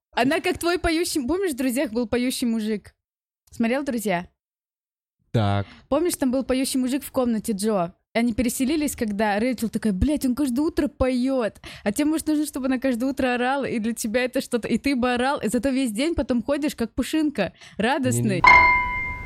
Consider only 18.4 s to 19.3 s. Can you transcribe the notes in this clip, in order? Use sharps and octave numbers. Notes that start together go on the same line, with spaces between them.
B5 C7